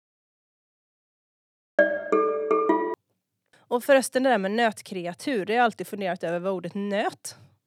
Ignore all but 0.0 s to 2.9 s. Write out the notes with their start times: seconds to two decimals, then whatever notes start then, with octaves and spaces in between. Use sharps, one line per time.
1.79 D5
2.12 A4
2.51 A4
2.69 F4